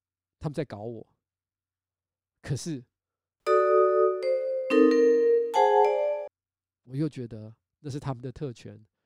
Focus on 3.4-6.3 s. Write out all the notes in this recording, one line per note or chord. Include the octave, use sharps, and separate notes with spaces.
F#4 A4 D5 D#6
C5
C4 D#4 A4 A#4
A#4
G#4 C5 F#5 G#5 A5
D5